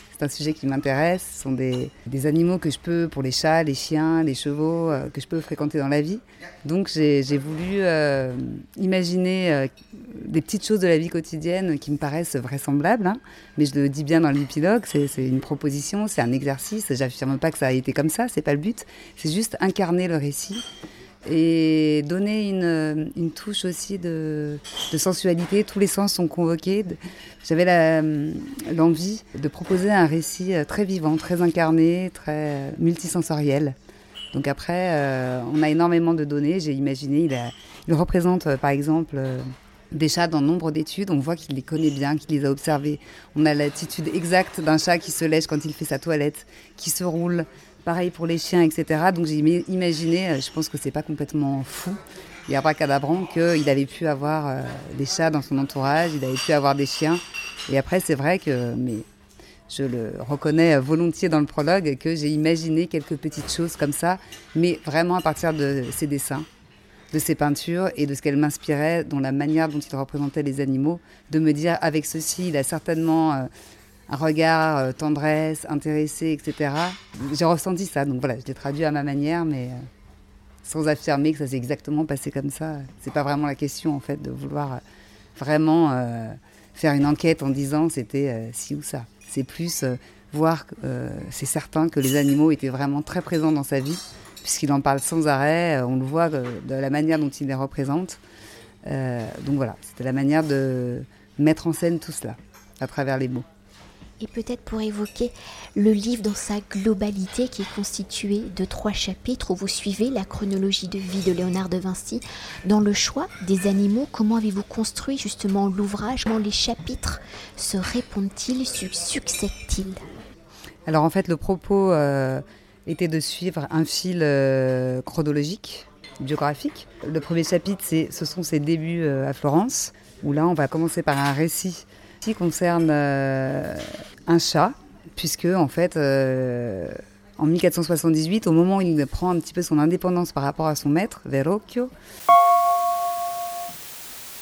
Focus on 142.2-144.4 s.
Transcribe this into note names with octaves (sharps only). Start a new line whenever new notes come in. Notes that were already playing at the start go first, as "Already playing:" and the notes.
F5 C#6